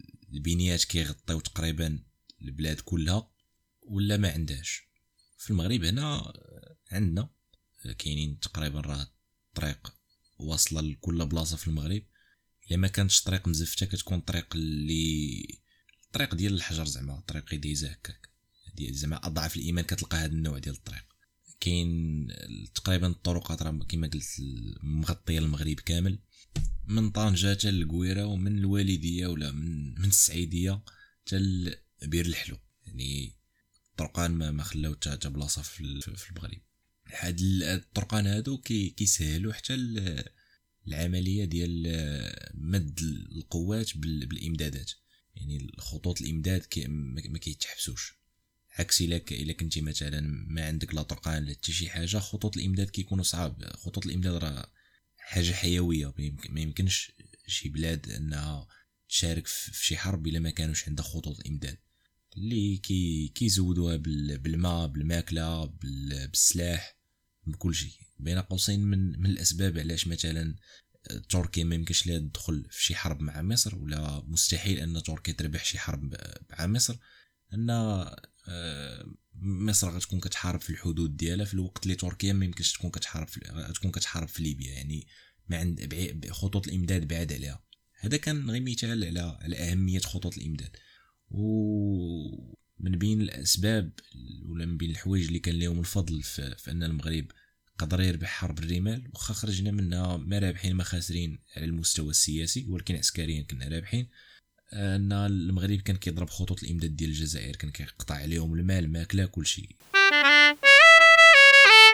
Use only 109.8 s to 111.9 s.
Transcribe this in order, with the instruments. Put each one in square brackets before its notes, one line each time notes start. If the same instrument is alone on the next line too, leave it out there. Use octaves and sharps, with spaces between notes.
[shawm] G4
D4
C#4
D4
C#5
E5
E5
E5
C#5
C#5
G4
A4